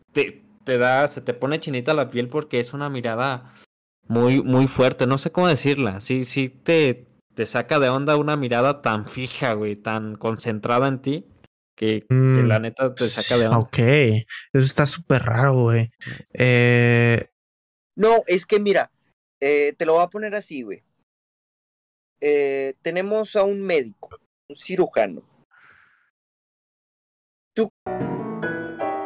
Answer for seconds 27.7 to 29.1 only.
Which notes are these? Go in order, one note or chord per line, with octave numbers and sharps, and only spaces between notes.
B1 F#4 D5 F#5
C#3 E3 F#3 A#3
E3 A3 G#4
A1 A#2 E4 B4 F#6 G#6
D#4 G4 C#5 E5 G5